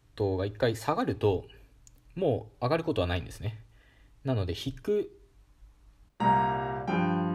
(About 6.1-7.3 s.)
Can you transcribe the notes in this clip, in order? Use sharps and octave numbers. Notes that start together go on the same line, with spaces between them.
C2 A#2 G3 A#5
G2 F3 G5